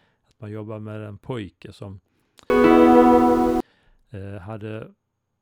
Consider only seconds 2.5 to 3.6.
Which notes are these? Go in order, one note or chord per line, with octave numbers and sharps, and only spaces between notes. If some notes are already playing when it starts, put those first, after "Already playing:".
Already playing: B3 F#4 G#4
E4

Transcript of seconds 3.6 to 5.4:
eh, hade